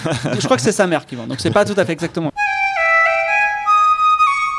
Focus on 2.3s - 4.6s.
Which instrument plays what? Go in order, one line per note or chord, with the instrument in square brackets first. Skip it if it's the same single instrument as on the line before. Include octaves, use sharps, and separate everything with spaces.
[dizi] G#5
G5
E5
G5
G#5
D#6
D#6
D#6
C#6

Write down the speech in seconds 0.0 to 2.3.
je crois que c'est sa mère qui vend, donc c'est pas tout à fait exactement,